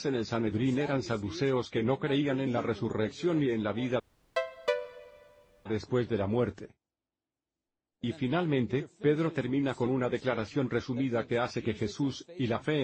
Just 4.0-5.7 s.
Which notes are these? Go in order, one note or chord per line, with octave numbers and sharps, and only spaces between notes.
C5 E5
B4 D5